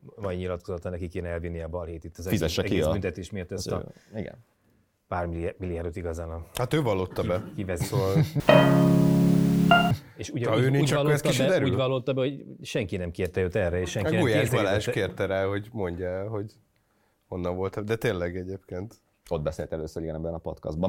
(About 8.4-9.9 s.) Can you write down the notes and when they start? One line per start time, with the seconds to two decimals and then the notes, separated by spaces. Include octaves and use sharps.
8.49 C#2 C#3 F3 D#5
9.71 F5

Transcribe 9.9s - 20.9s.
és ugye ha úgy, ő nincs, úgy, akkor ez be, úgy vallotta be, hogy senki nem kérte őt erre, és senki A nem Gulyás. Balázs kérte rá, hogy mondja el, hogy honnan volt, de tényleg egyébként. Ott beszélt először igen ebben a podcastban.